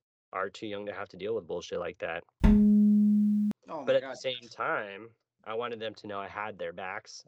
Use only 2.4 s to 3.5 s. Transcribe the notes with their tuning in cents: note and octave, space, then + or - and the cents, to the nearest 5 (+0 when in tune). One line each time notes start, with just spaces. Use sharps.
G#3 +10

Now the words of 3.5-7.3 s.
Oh But at god. the same time, I wanted them to know I had their backs.